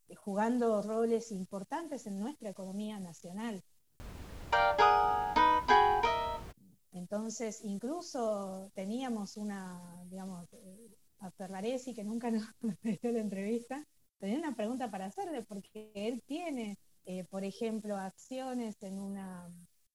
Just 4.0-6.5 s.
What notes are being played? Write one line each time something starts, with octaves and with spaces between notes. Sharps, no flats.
A#4 D5 F5 G5
G#4 A#4 F#5 D#6
D#4 B4
F#4 G#4 G5 B5
A#4 D#5 E5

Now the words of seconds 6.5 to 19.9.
Entonces, incluso teníamos una, digamos, a Ferraresi, que nunca nos dio la entrevista, tenía una pregunta para hacerle, porque él tiene eh, por ejemplo, acciones en, una,